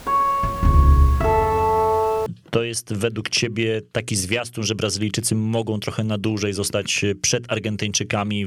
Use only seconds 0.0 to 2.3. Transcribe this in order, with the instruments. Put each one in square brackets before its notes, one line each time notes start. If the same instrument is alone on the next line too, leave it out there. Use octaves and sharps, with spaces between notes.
[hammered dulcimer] C#5
[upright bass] F3
D#1 C#2
[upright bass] F2 [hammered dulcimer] A4 E5